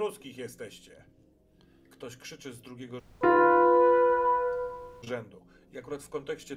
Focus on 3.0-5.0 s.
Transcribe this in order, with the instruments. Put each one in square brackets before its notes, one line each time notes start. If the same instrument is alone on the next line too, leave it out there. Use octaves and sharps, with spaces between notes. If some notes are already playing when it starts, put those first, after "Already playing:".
[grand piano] F4 [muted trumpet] B4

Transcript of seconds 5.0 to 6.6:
rzędu. I akurat w kontekście